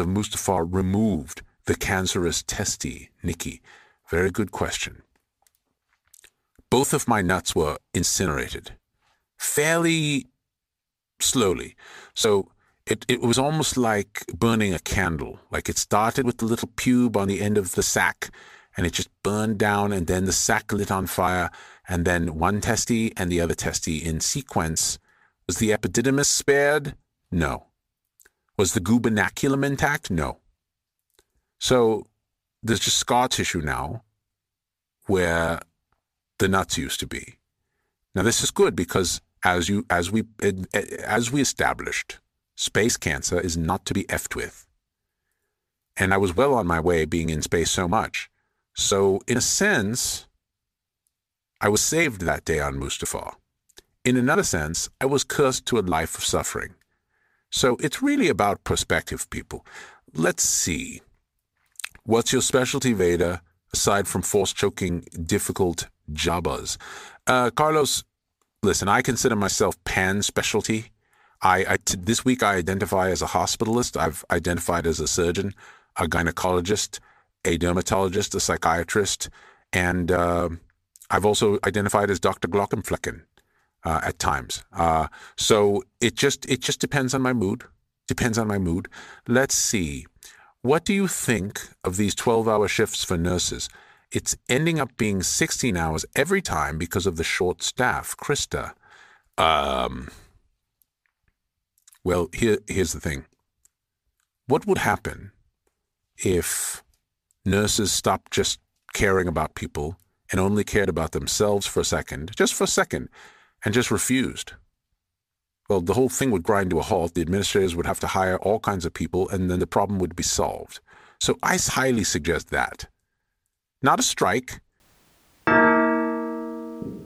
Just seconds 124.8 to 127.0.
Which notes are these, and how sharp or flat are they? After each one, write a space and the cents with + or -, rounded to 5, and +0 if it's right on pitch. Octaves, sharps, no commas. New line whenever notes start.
A#3 +0 E4 -40 A5 +0